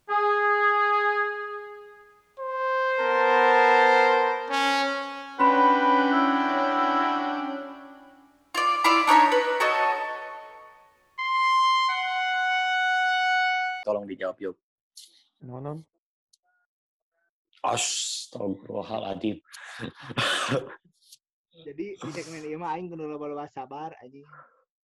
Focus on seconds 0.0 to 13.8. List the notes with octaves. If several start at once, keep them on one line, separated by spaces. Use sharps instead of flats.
G#4
C5
B3 A#4 A5
C#4
C#4 D4 F#4 B4 G5 B5 C6
E4
F4 D5
E4 F4 D5
D4 D#4 C#5 B5
B4
F#4 A4 C#5 D#5
C6
F#5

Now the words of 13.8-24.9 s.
tolong dijawab yuk. Non, non. Astagfirullahaladzim. Jadi di segmen ini mah aing kudu loba-loba sabar anjing.